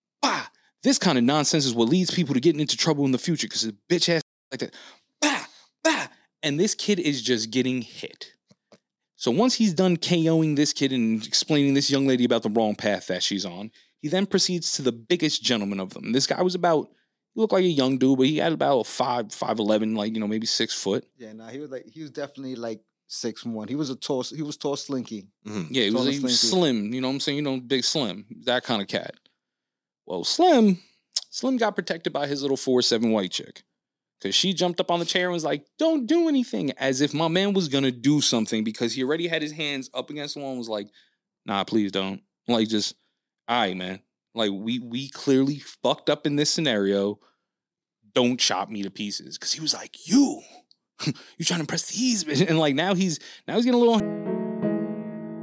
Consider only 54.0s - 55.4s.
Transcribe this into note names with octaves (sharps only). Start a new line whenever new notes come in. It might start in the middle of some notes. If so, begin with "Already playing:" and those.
Already playing: E3 G#3
F#3 A3
E3 G#3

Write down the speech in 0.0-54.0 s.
bah, this kind of nonsense is what leads people to getting into trouble in the future because a bitch ass like that. Bah, bah. And this kid is just getting hit. So once he's done KOing this kid and explaining this young lady about the wrong path that she's on, he then proceeds to the biggest gentleman of them. This guy was about he looked like a young dude, but he had about five, five eleven, like you know, maybe six foot. Yeah, nah, he was like he was definitely like six one. He was a tall he was tall slinky. Mhm. Yeah, he was, he was slim. You know what I'm saying? You know, big slim, that kind of cat. Well, Slim, Slim got protected by his little four seven white chick. Cause she jumped up on the chair and was like, "Don't do anything," as if my man was gonna do something because he already had his hands up against the wall and was like, "Nah, please don't." Like, just, all right, man. Like, we we clearly fucked up in this scenario. Don't chop me to pieces. Cause he was like, "You, you trying to impress these?" bitch?" And like now he's now he's getting a little